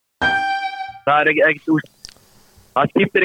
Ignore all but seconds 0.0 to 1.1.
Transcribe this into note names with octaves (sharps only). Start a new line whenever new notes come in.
G5 G6